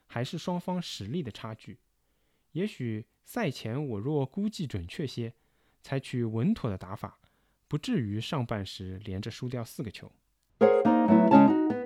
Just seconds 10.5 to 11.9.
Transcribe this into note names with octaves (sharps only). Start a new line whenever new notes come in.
G#4 A#4 C5 C#5 F#5
A#3 D#4 C5 D5
F#3 A3 B3 E4
C#3 F#3 G#3 C#4 C#5 A5
D#4 F#4
B3